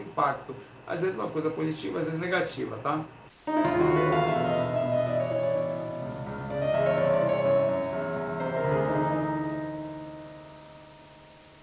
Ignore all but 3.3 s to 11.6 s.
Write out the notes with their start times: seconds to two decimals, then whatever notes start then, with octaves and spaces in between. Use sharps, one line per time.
3.47 D#4
3.57 E4
3.64 D#2 F4
3.81 F#4
3.89 D3
3.96 B4
4.12 E2 F5
4.28 E5
4.36 B2
4.44 D#5
4.59 B2 E5
4.76 E5
4.84 B2
4.92 D#5
5.07 E3 D5
5.20 C#5
5.31 E3 C#5
5.43 D5
5.55 B2
5.79 B2
6.02 C#2
6.27 C#2
6.49 C#3 D5
6.62 D#5
6.74 E2 E5
6.86 C#5
6.98 C2 D5
7.14 D5
7.22 E3
7.29 C#5
7.45 F#2
7.68 F#2
7.93 E2
8.16 E2
8.40 C3 C5
8.56 A#4
8.64 D2
8.72 G#4
8.87 E3 D#4
9.11 D#4